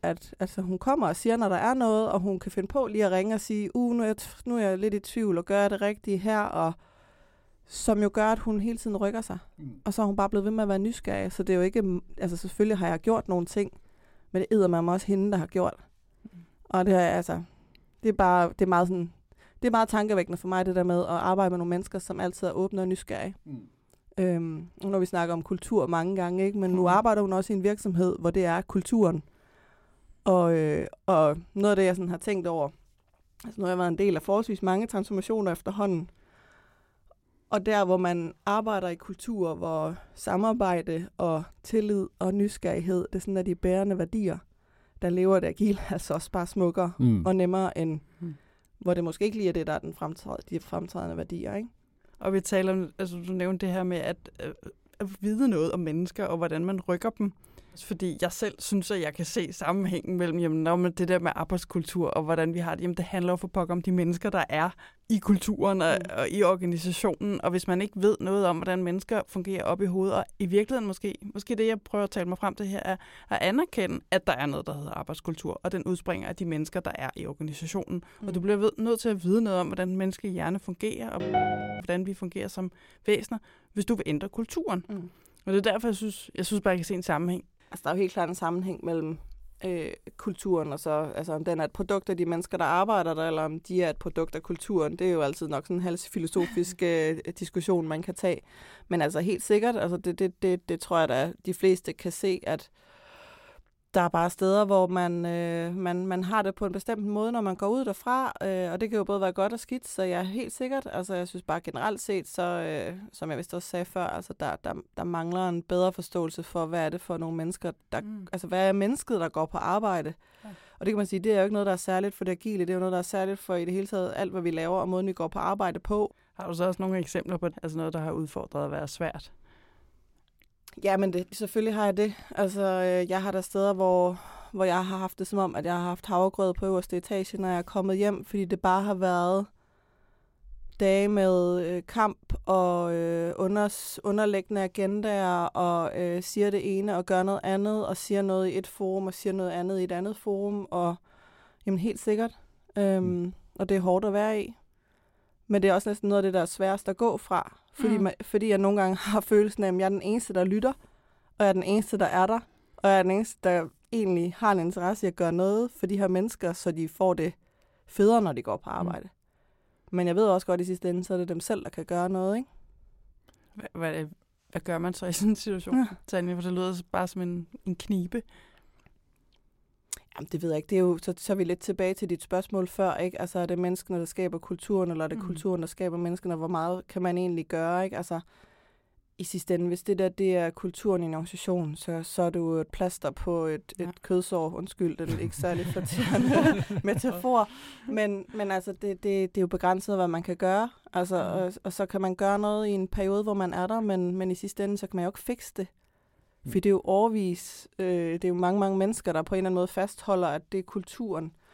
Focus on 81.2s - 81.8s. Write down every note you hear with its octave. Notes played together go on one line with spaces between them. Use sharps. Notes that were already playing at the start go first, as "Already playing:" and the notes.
Already playing: G#2 D#3 F#3
F#5